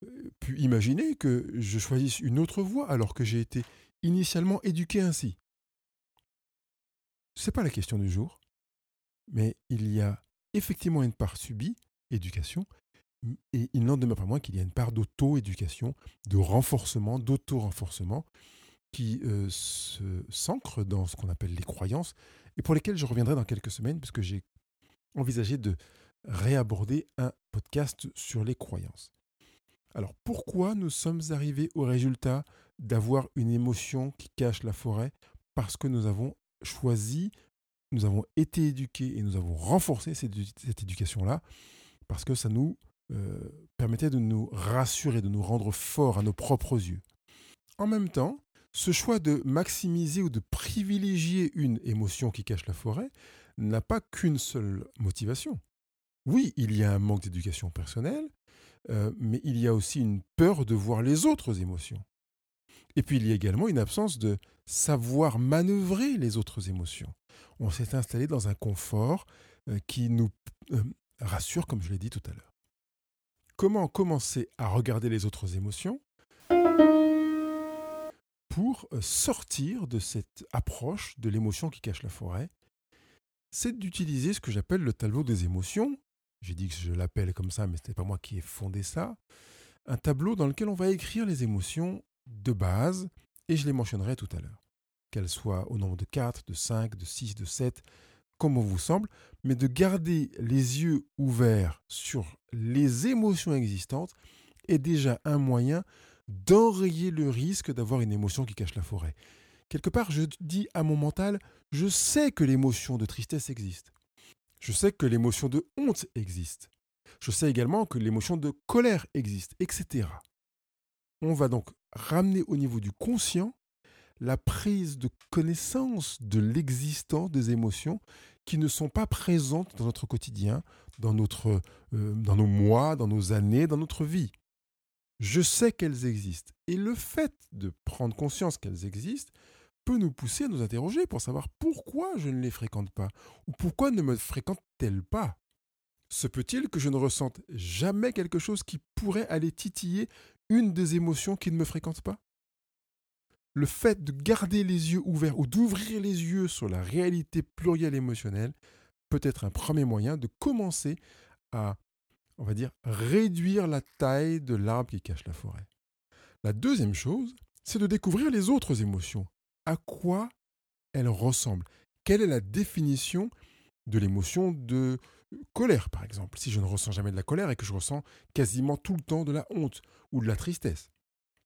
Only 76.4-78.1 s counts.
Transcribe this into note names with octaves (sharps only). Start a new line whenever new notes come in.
F4
E4
D#4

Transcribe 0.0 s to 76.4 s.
pu imaginer que je choisisse une autre voie alors que j'ai été initialement éduqué ainsi Ce n'est pas la question du jour, mais il y a effectivement une part subie, éducation, et il n'en demeure pas moins qu'il y a une part d'auto-éducation, de renforcement, d'auto-renforcement, qui euh, s'ancre dans ce qu'on appelle les croyances, et pour lesquelles je reviendrai dans quelques semaines, puisque j'ai envisagé de réaborder un podcast sur les croyances. Alors pourquoi nous sommes arrivés au résultat d'avoir une émotion qui cache la forêt? Parce que nous avons choisi, nous avons été éduqués et nous avons renforcé cette, éducation-là, parce que ça nous euh, permettait de nous rassurer, de nous rendre forts à nos propres yeux. En même temps, ce choix de maximiser ou de privilégier une émotion qui cache la forêt n'a pas qu'une seule motivation. Oui, il y a un manque d'éducation personnelle, euh, mais il y a aussi une peur de voir les autres émotions. Et puis il y a également une absence de savoir manœuvrer les autres émotions. On s'est installé dans un confort euh, qui nous rassure, comme je l'ai dit tout à l'heure comment commencer à regarder les autres émotions